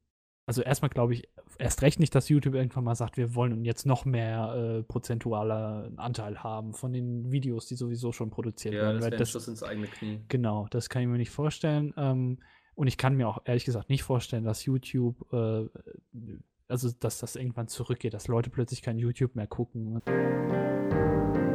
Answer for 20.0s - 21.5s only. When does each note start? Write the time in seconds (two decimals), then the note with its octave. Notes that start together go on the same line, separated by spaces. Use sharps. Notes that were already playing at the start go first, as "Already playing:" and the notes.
20.07 C3 F3 A#3 D4 F4
20.50 C3 G3 D4
20.91 A1 G2 D#3 A#3
21.35 D3 F3 C4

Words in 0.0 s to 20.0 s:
also erstmal glaube ich, erst recht nicht, dass YouTube irgendwann mal sagt, wir wollen jetzt noch mehr äh, prozentualer Anteil haben von den Videos, die sowieso schon produziert Ja, werden. das wäre ein Schuss ins eigene Knie. Genau, das kann ich mir nicht vorstellen. Ähm, und ich kann mir auch ehrlich gesagt nicht vorstellen, dass YouTube, äh, also dass das irgendwann zurückgeht, dass Leute plötzlich kein YouTube mehr gucken.